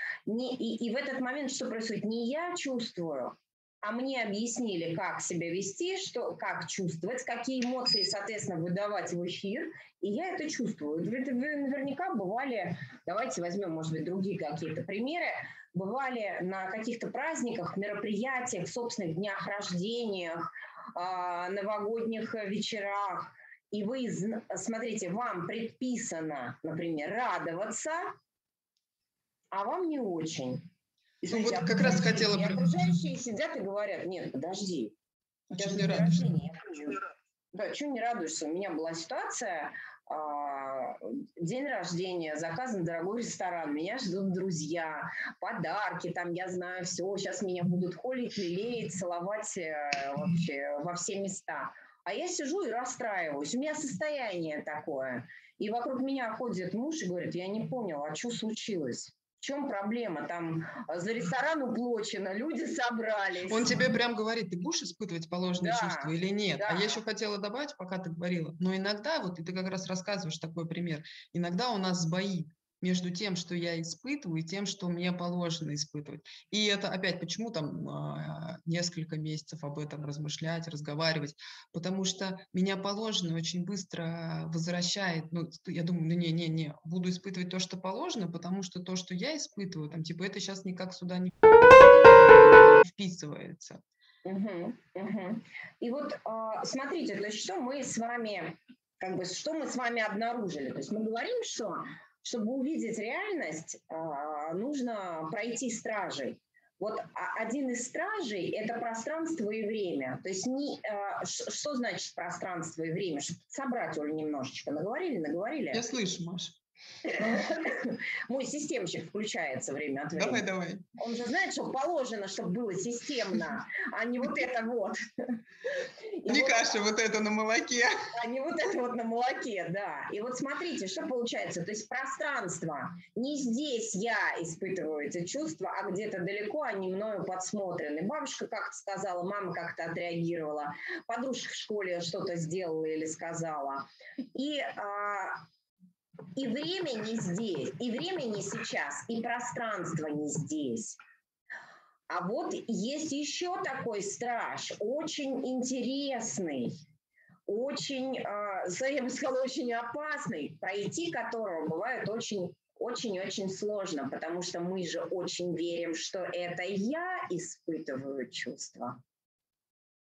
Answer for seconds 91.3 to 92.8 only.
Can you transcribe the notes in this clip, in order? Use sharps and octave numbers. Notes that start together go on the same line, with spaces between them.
A4
A#4
B4
C5
B4 C#5
A#4 C5
A4 B4
A4 B4